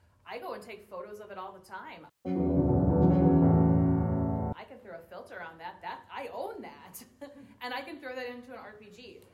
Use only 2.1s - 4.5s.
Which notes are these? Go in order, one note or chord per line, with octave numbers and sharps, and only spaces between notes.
F#2 F#3
E2 E3
E2 E3
D2 D3
B1 B2
B1 B2
E2 E3
F#2 F#3
F#2 F#3
E2 E3
A1 A2